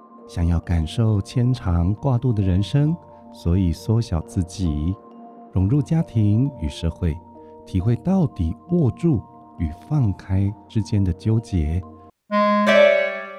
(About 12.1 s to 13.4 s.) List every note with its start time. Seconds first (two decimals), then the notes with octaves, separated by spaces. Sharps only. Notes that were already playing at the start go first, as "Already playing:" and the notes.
12.32 G#3
12.67 G3 C#5 D5 E5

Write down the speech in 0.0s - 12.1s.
想要感受牵肠挂肚的人生，所以缩小自己，融入家庭与社会，体会到底握住与放开之间的纠结。